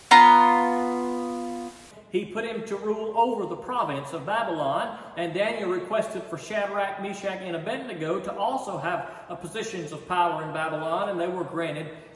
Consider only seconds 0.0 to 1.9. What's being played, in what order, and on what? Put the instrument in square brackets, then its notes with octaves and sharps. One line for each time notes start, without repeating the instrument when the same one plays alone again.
[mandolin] B3 F4 A#5